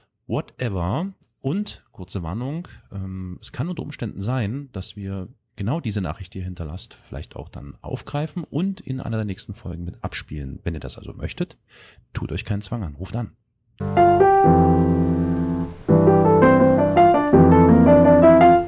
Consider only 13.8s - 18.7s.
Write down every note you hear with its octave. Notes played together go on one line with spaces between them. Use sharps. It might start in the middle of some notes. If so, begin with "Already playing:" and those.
Already playing: G2 D3
F4 F5
G4 G5
F2 E3
G2 E3
G4
A4
C4 C5
C4 C5
D4 D5
F4 F5
D4 D5
F2 E3 G4
A4
A#3 A#4
D4 D5
D4 D5
E4 E5
F4 F5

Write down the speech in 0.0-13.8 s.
whatever. Und kurze Warnung, ähm, es kann unter Umständen sein, dass wir genau diese Nachricht, die ihr hinterlasst, vielleicht auch dann aufgreifen und in einer der nächsten Folgen mit abspielen. Wenn ihr das also möchtet, tut euch keinen Zwang an, ruft an.